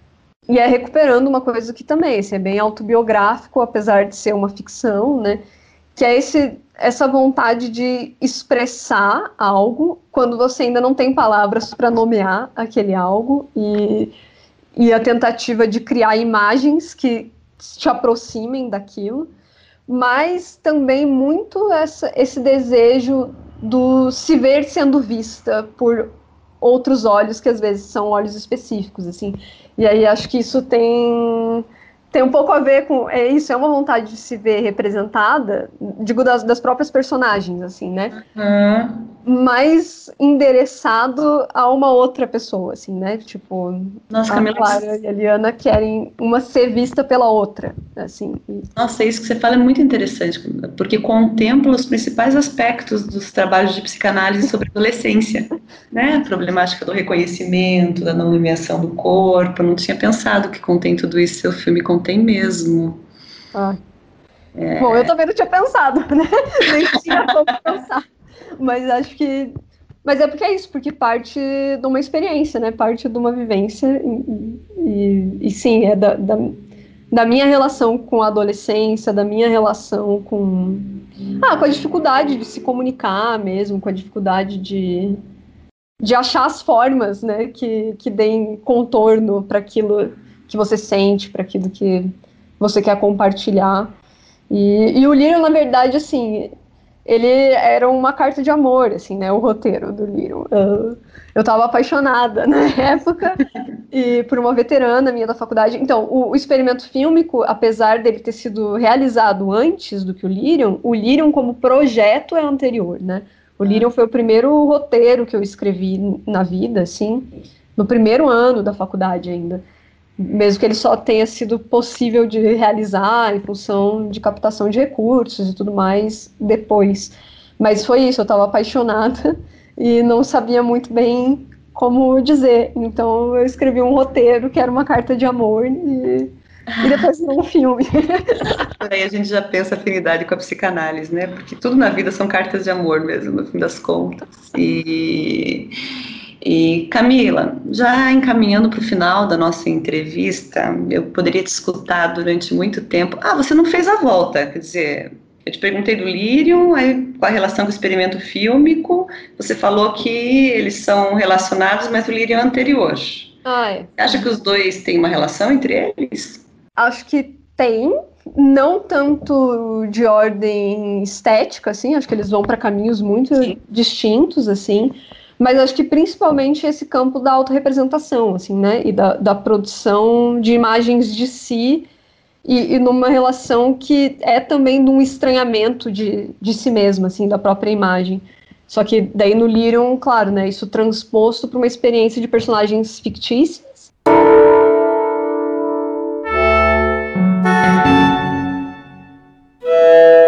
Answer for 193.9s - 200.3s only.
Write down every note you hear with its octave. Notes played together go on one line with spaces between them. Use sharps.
D4 E4 A4 A#4
D2 A4
F#3
F#4 A4
F#3 F#5
F#1 F#2 C#4 A5
B4 E5